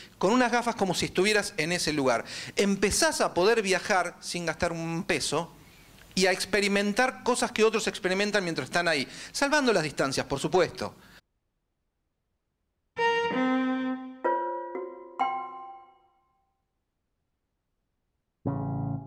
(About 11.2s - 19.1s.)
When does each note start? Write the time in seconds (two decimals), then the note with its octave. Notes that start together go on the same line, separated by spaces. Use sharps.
12.98 A#4
13.34 C4
14.24 F4 C5 C#5
14.75 F#4
15.20 G5 C6
18.45 A1 C#3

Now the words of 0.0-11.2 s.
con unas gafas como si estuvieras en ese lugar. Empezás a poder viajar sin gastar un peso y a experimentar cosas que otros experimentan mientras están ahí, salvando las distancias, por supuesto.